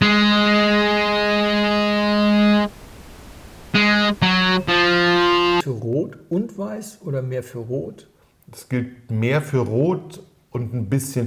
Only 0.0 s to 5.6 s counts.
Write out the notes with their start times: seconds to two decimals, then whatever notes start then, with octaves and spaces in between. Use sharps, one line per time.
0.02 G#3
3.75 G#3
4.22 F#3
4.68 F3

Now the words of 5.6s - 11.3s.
für Rot und Weiß oder mehr für Rot? Das gilt mehr für Rot und ein bisschen